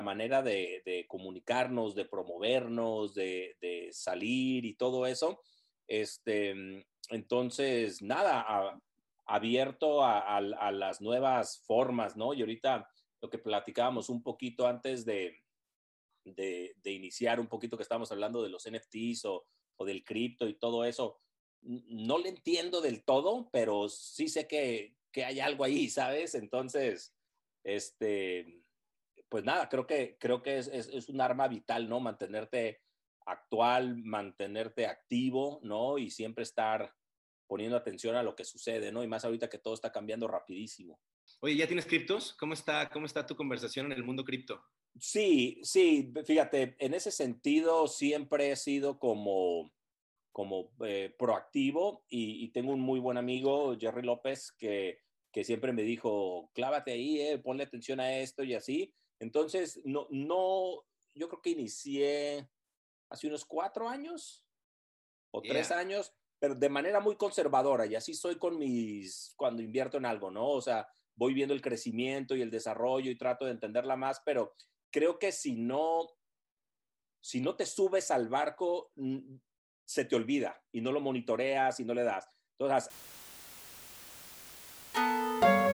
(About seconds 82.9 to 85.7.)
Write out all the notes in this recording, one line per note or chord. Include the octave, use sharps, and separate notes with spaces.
B3 A4 A#4
G3 C#5 F5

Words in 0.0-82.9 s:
manera de, comunicarnos, de promovernos, de, salir y todo eso. Este, entonces, nada, abierto a, las nuevas formas, ¿no? Y ahorita lo que platicábamos un poquito antes de, de, iniciar un poquito que estábamos hablando de los NFTs o, del cripto y todo eso, no le entiendo del todo, pero sí sé que, hay algo ahí, ¿sabes? Entonces, este, pues nada, creo que, creo que es, es, un arma vital, ¿no? Mantenerte actual, mantenerte activo, ¿no? Y siempre estar poniendo atención a lo que sucede, ¿no? Y más ahorita que todo está cambiando rapidísimo. Oye, ¿ya tienes criptos? ¿Cómo está, cómo está tu conversación en el mundo cripto? Sí, sí, fíjate, en ese sentido siempre he sido como, como eh, proactivo y, tengo un muy buen amigo, Jerry López, que, que siempre me dijo, clávate ahí, eh, ponle atención a esto y así. Entonces, no, no, yo creo que inicié hace unos cuatro años o tres años, pero de manera muy conservadora y así soy con mis, cuando invierto en algo, ¿no? O sea, voy viendo el crecimiento y el desarrollo y trato de entenderla más, pero creo que si no, si no te subes al barco, se te olvida y no lo monitoreas y no le das. Entonces,